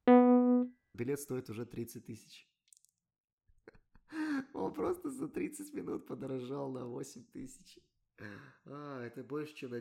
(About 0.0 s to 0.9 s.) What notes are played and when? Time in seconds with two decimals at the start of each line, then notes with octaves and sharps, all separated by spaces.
0.08 B3